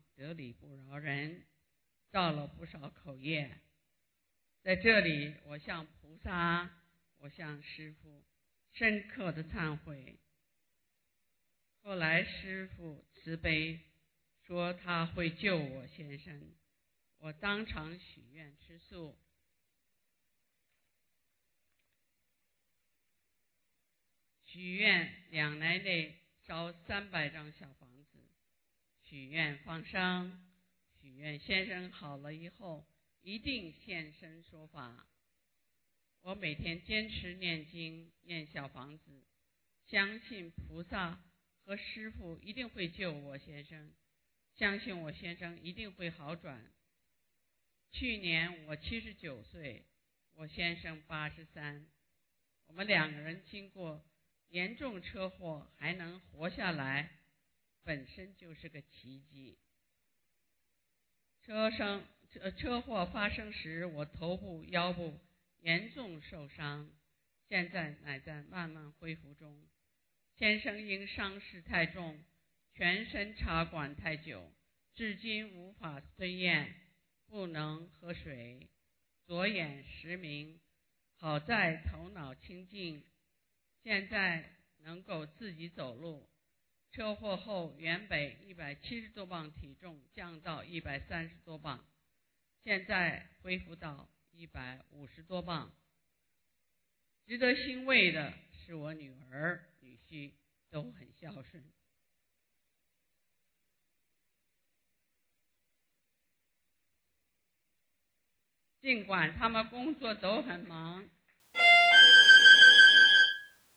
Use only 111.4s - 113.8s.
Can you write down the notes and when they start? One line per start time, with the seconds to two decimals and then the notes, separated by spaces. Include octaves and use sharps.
111.56 F5
111.94 G6 G#6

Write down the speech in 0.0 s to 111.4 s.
得理不饶人，造了不少口业。在这里，我向菩萨，我向师父深刻的忏悔。后来师父慈悲，说他会救我先生。我当场许愿吃素，许愿两年内烧三百张小房子。许愿放生，许愿先生好了以后一定现身说法。我每天坚持念经念小房子，相信菩萨和师傅一定会救我先生，相信我先生一定会好转。去年我七十九岁，我先生八十三，我们两个人经过严重车祸还能活下来。本身就是个奇迹。车生车车祸发生时，我头部、腰部严重受伤，现在乃在慢慢恢复中。先生因伤势太重，全身插管太久，至今无法吞咽，不能喝水，左眼失明。好在头脑清净，现在能够自己走路。车祸后，原本一百七十多磅体重降到一百三十多磅，现在恢复到一百五十多磅。值得欣慰的是，我女儿、女婿都很孝顺。尽管他们工作都很忙，